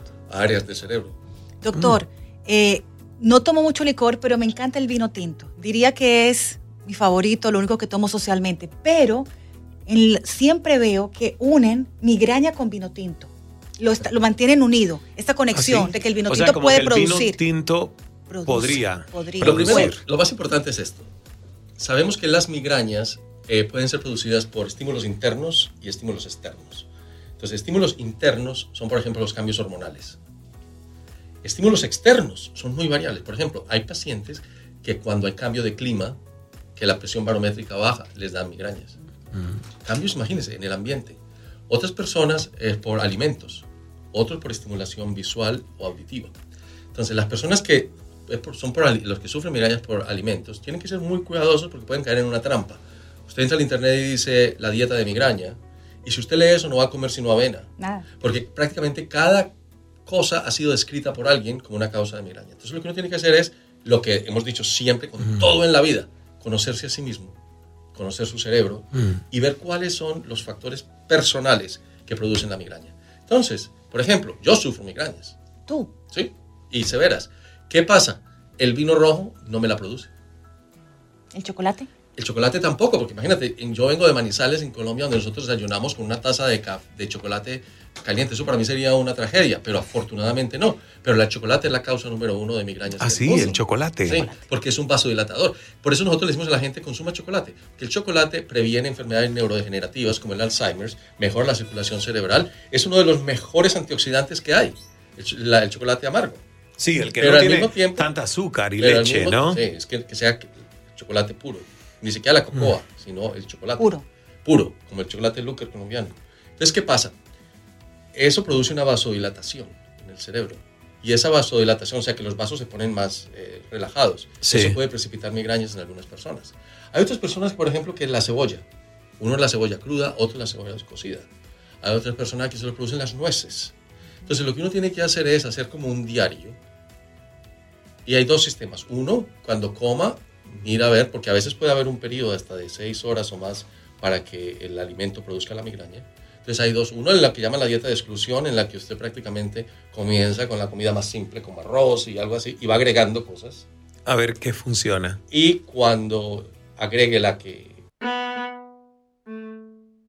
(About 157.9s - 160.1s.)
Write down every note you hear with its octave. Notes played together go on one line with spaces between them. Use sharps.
B3
A3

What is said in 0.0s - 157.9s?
a áreas del cerebro. Doctor, eh, no tomo mucho licor, pero me encanta el vino tinto. Diría que es mi favorito, lo único que tomo socialmente. Pero en- siempre veo que unen migraña con vino tinto. Lo, está- lo mantienen unido, esta conexión Así. de que el vino ¿Ah, sea, tinto como puede que el vino producir. tinto Produce, podría. podría. Primero, lo más importante es esto. Sabemos que las migrañas eh, pueden ser producidas por estímulos internos y estímulos externos. Entonces, estímulos internos son, por ejemplo, los cambios hormonales. Estímulos externos son muy variables. Por ejemplo, hay pacientes que cuando hay cambio de clima, que la presión barométrica baja, les dan migrañas. Cambios, imagínense, en el ambiente. Otras personas eh, por alimentos, otros por estimulación visual o auditiva. Entonces, las personas que eh, por- son por los que sufren migrañas por alimentos tienen que ser muy cuidadosos porque pueden caer en una trampa. Usted entra al internet y dice la dieta de migraña, y si usted lee eso no va a comer sino avena, Nada. porque prácticamente cada cosa ha sido descrita por alguien como una causa de migraña. Entonces, lo que uno tiene que hacer es lo que hemos dicho siempre con todo en la vida, conocerse a sí mismo, conocer su cerebro y ver cuáles son los factores personales que producen la migraña. Entonces, por ejemplo, yo sufro migrañas, Tú. ¿sí? Y severas. ¿Qué pasa? El vino rojo no me la produce. ¿El chocolate? El chocolate tampoco, porque imagínate, yo vengo de Manizales, en Colombia, donde nosotros desayunamos con una taza de, de chocolate caliente. Eso para mí sería una tragedia, pero afortunadamente no. Pero el chocolate es la causa número uno de migrañas. Ah, sí, el chocolate. Sí, porque es un vasodilatador. Por eso nosotros le decimos a la gente, consuma chocolate. Que el chocolate previene enfermedades neurodegenerativas como el Alzheimer, mejora la circulación cerebral. Es uno de los mejores antioxidantes que hay, el, ch- la- el chocolate amargo. Sí, el que Pero no tiene tiempo- tanta azúcar y leche, mismo- ¿no? Sí, es que, que sea chocolate puro. Ni siquiera la cocoa, sino el chocolate. Puro. Puro, como el chocolate Lucker colombiano. Entonces, ¿qué pasa? Eso produce una vasodilatación en el cerebro. Y esa vasodilatación, o sea que los vasos se ponen más eh, relajados. Sí. Eso puede precipitar migrañas en algunas personas. Hay otras personas, por ejemplo, que la cebolla. Uno es la cebolla cruda, otro es la cebolla descocida. Hay otras personas que se lo producen las nueces. Entonces, lo que uno tiene que hacer es hacer como un diario. Y hay dos sistemas. Uno, cuando coma, mira a ver, porque a veces puede haber un periodo hasta de seis horas o más para que el alimento produzca la migraña. Entonces hay dos. Uno en la que llaman la dieta de exclusión, en la que usted prácticamente comienza con la comida más simple, como arroz y algo así, y va agregando cosas. A ver qué funciona. Y cuando agregue la que